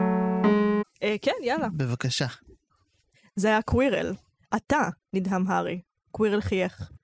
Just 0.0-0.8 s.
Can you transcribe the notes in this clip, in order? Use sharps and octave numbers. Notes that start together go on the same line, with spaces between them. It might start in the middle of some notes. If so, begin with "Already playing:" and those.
Already playing: F#3 A3
G#3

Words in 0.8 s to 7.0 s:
אה, כן, יאללה. בבקשה. זה היה קווירל. אתה, נדהם הארי. קווירל חייך.